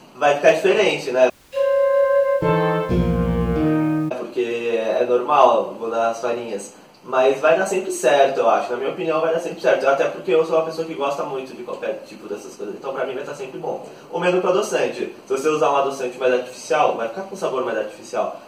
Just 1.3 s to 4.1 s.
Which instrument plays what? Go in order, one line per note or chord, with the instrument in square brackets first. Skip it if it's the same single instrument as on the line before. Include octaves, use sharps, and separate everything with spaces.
[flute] C5 [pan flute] C#5
[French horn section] D#3 A4 [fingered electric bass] E3 [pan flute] D#5
[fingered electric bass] B1 E2 F3 [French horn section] A#2 [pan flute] A#4
[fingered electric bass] D#3 [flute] D#4